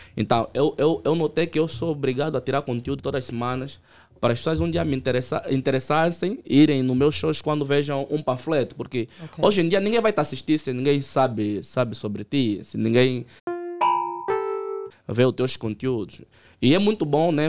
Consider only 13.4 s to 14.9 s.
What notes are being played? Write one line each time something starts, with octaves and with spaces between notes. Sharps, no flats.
F4
G#5 A#5 B5
G4 A4 E6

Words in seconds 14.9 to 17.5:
vê os teus conteúdos. E é muito bom, né?